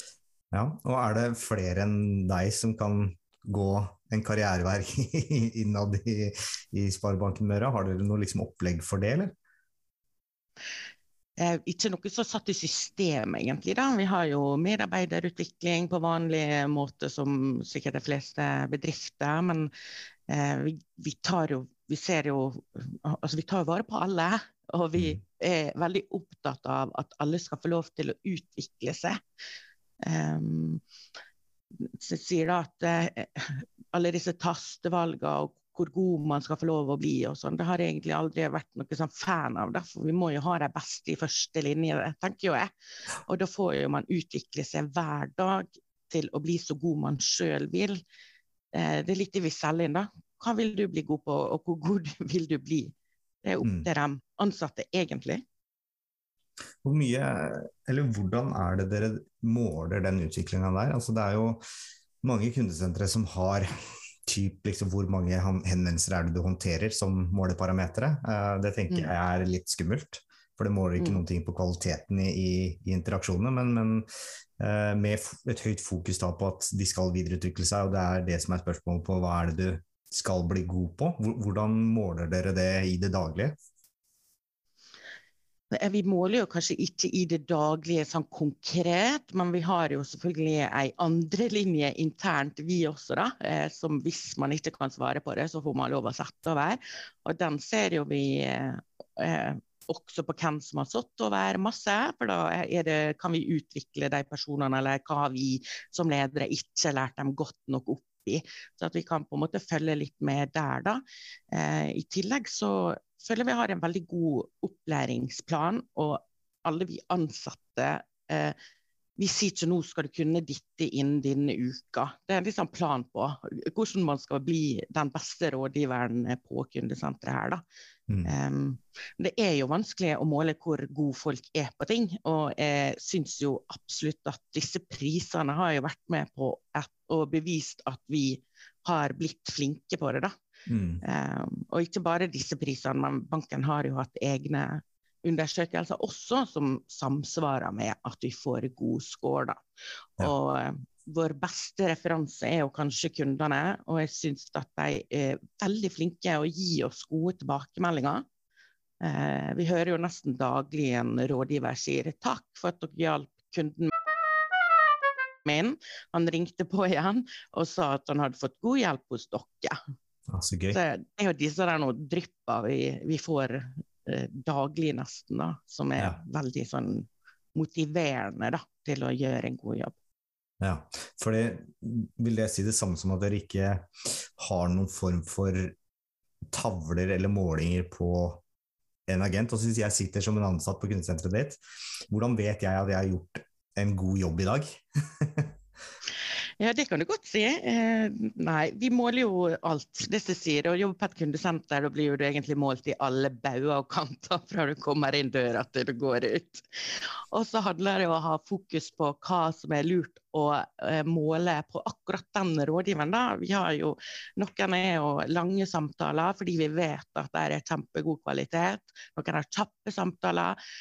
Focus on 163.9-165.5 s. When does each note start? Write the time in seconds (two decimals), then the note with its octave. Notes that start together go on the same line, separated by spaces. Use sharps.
163.91 E5
164.07 D#5
164.15 E5
164.23 D#5
164.52 F#5
164.61 F5
164.69 E5
164.78 D#5
164.87 D5
165.03 C#5
165.18 C5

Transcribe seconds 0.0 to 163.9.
Ja, og er det flere enn deg som kan gå en karrierevei innad i, i Sparebanken Møre? Har dere noe liksom opplegg for det, eller? Eh, ikke noe så satt i system, egentlig. da. Vi har jo medarbeiderutvikling på vanlig måte, som sikkert de fleste bedrifter. Men eh, vi, vi, tar jo vi ser jo Altså, vi tar vare på alle. Og vi mm. er veldig opptatt av at alle skal få lov til å utvikle seg. Um, så sier da at eh, alle disse tastevalgene og hvor god man skal få lov å bli. og sånn. Det har jeg egentlig aldri vært noe sånn fan av. for Vi må jo ha de beste i første linje, tenker jo jeg. Og da får jo man utvikle seg hver dag til å bli så god man sjøl vil. Eh, det er litt det vi selger inn, da. Hva vil du bli god på, og hvor god vil du bli? Det er opp mm. til de ansatte, egentlig. Hvor mye, eller Hvordan er det dere måler den utviklinga der? Altså, det er jo mange kundesentre som har typ, liksom, hvor mange henvendelser er det du håndterer som måleparametere. Uh, det tenker mm. jeg er litt skummelt, for det måler ikke mm. ting på kvaliteten i, i, i interaksjonene. Men, men uh, med et høyt fokus da på at de skal videreutvikle seg, og det er det som er spørsmålet på hva er det du skal bli god på. Hvordan måler dere det i det daglige? Eh, vi måler jo kanskje ikke i det daglige sånn konkret, men vi har jo selvfølgelig ei andre linje internt, vi også, da. Eh, som hvis man ikke kan svare på det, så får man lov å sette over. Og den ser jo vi eh, også på hvem som har satt over masse. For da det, kan vi utvikle de personene, eller hva har vi som ledere ikke lært dem godt nok opp i. Så at vi kan på en måte følge litt med der, da. I tillegg så føler vi har en veldig god opplæringsplan, og alle vi ansatte eh, vi sier ikke nå skal du kunne dette innen denne uka. Det er en liksom plan på hvordan man skal bli den beste rådgiveren på kundesenteret her. Mm. Um, det er jo vanskelig å måle hvor gode folk er på ting. Og jeg syns jo absolutt at disse prisene har jo vært med på et, og bevist at vi har blitt flinke på det. da. Mm. Um, og ikke bare disse prisene, men banken har jo hatt egne undersøkelser også som samsvarer med at vi får god score. Ja. Og uh, vår beste referanse er jo kanskje kundene, og jeg syns at de er veldig flinke å gi oss gode tilbakemeldinger. Uh, vi hører jo nesten daglig en rådgiver sier takk for at dere hjalp kunden